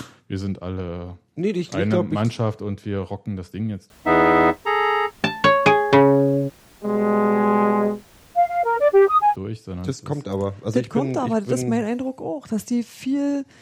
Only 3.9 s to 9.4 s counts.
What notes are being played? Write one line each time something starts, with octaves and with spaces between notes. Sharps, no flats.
E2 B3 D#4 E5
G#4 A4 A#5
A5
C#5
G#4
C#3
B2 G3 G#3
F5
F5
A#4
D5
G4
D#6
G#5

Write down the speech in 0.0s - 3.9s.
wir sind alle nee, ich, ich eine glaube, Mannschaft und wir rocken das Ding jetzt